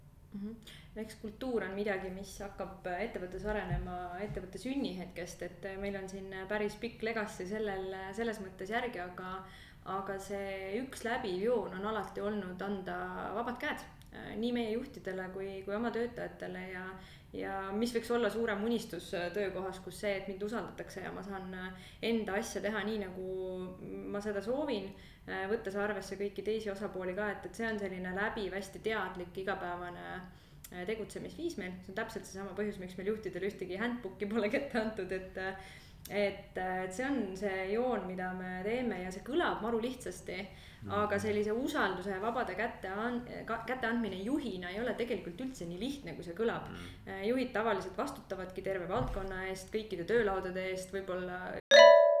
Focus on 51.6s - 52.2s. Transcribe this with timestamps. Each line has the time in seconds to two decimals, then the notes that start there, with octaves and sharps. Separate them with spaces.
51.71 C#5
51.74 D5
51.76 E5
51.79 B5